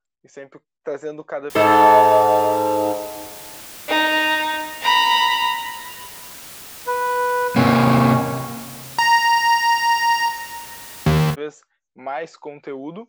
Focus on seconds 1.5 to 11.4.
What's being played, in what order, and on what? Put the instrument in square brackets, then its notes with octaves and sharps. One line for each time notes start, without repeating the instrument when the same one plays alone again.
[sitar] G#2 D#4 A4
[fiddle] D#4
A#5 B5
[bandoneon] B4
[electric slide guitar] C3 A#3 [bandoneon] C#4
[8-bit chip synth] A#5
D#2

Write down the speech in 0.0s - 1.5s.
e sempre trazendo cada